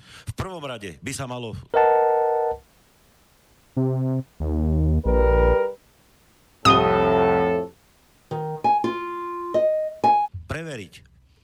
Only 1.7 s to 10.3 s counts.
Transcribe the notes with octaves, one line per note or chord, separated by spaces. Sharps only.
A#4 B4 D#5 F#5 A5
C3
D#2
A#1 G3 A#4 B4
C2 F2 A2 A4 D#6 G7
D#3
G#5
F4
D#5
G#5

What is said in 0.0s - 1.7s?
V prvom rade by sa malo